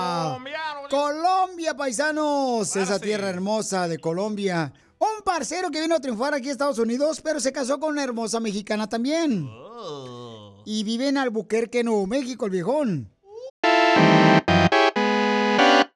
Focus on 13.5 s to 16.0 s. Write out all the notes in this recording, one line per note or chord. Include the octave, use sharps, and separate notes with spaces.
E4 F4 A4
D#3 E3 G3 A3 C4
F#2 E3 F3 D#5 G5
E4 G4 G#4 C#5
G#3 B3
B3 C#4 D4 G4 F5 F#5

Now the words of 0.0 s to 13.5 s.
Colombia, paisanos. Esa tierra hermosa de Colombia. Un parcero que vino a triunfar aquí a Estados Unidos, pero se casó con una hermosa mexicana también. Y vive en Albuquerque, Nuevo México, el viejón.